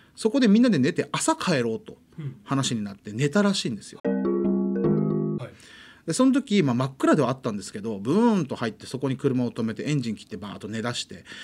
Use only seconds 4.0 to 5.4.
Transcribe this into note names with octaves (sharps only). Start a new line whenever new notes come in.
G3 C4 A#4 D5
F4 G#4
G3 C4
A#4
D#3 G#3 C4 F4 G#4
G4
F4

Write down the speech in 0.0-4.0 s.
そこでみんなで寝て朝帰ろうとうん。話になって寝たらしいんですよ。